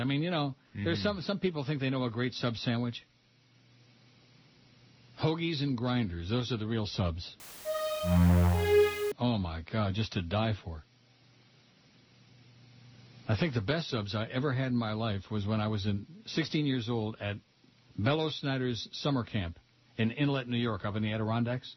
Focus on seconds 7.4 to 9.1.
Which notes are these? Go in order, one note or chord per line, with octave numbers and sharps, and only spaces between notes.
D#5
F2
G#4